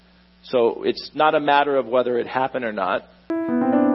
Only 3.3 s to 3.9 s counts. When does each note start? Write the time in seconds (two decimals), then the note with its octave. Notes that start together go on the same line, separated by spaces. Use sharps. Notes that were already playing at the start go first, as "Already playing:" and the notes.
Already playing: E4
3.48 B3
3.61 C4
3.72 D4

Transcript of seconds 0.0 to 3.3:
So it's not a matter of whether it happened or not.